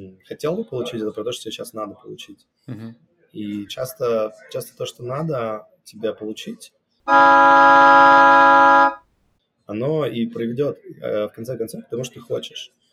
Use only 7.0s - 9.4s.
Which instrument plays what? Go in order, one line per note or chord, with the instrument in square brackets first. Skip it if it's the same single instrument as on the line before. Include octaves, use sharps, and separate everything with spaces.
[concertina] C#4 E4 D#6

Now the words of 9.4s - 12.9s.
оно и приведет, э, в конце концов, к тому, что ты хочешь.